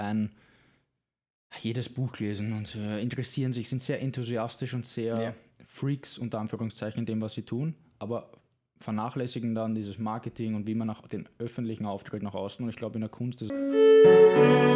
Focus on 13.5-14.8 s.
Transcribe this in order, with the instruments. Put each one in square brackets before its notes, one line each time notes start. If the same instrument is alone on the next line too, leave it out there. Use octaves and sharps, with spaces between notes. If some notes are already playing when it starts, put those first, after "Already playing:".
Already playing: [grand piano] C#4
[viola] A4
[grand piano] F#3
[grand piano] D3 [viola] B3